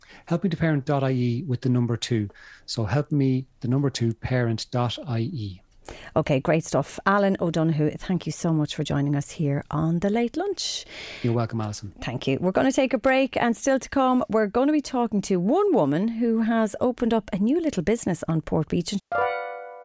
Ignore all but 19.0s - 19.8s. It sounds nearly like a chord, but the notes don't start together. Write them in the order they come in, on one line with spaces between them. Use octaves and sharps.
F5 D5 B4 F#5